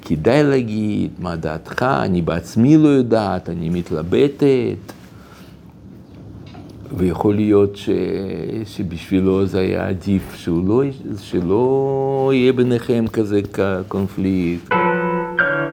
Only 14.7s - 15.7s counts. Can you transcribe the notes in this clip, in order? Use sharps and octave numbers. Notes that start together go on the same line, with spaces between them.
F3 F#3 A4 B4
D3 E3 C#5 F6 G6